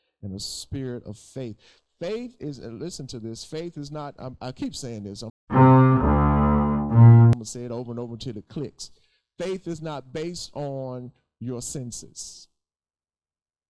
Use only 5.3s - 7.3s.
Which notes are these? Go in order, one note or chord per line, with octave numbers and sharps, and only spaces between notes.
C3
D2
A#2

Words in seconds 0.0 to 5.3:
in a spirit of faith. Faith is, uh, listen to this, faith is not, I'm, i keep saying this, I'm